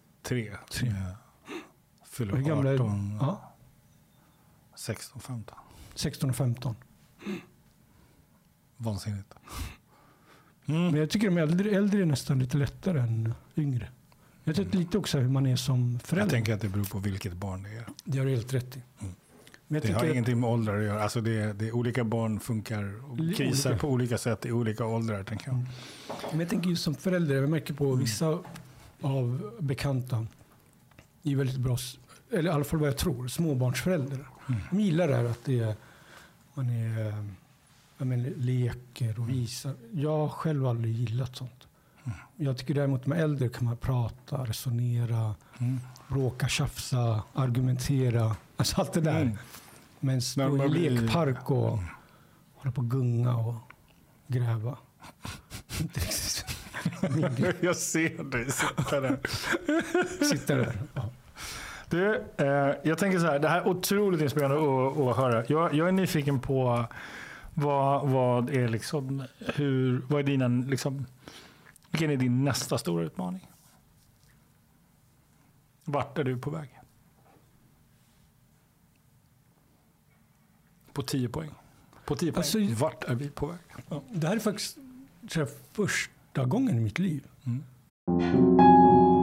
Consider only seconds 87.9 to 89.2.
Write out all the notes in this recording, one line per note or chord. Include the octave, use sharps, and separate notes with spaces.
F2
C3 F#3
F2 G#5
C3 F#3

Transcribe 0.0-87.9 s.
tre. Tre. Jag fyller Hur gamla är 18, Ja, 16, 15. 16 och 15. Vansinnigt. Men Mm. jag tycker de äldre, äldre är nästan lite lättare än yngre. Jag tycker lite också hur man är som Jag förälder. tänker att det beror på vilket barn det är. Det har du helt rätt i. Mm. Det har tänker, ingenting med åldrar att göra. Alltså det, det olika barn funkar och krisar olika. på olika sätt i olika åldrar. Tänker jag. Mm. Men jag tänker just som förälder, jag märker på vissa av bekanta är väldigt bra, eller i alla fall vad jag tror, småbarnsföräldrar. De gillar det här att det är, man är, jag menar, leker och visar. Jag har själv aldrig gillat sånt. Jag tycker däremot med äldre kan man prata, resonera, Mm. bråka, tjafsa, argumentera. Alltså allt det där. Mm. Men stå i en lekpark och hålla på och gunga och gräva. Jag ser dig sitta där. Sitta där. Ja. Du, eh, jag tänker så här, det här är otroligt inspirerande att, att höra. Jag, jag är nyfiken på vad, vad är liksom, hur, vad är dina, liksom, vilken är din nästa stora utmaning? Vart är du på väg? På 10 poäng. På 10 poäng. Alltså- Vart är vi på väg? Ja. Det här är faktiskt jag, första gången i mitt liv Mm.